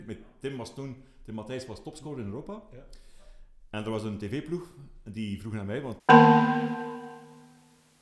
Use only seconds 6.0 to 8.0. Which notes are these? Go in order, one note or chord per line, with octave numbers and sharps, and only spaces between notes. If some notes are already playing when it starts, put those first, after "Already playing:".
D#3 A#3 B3 A#4 A5 C6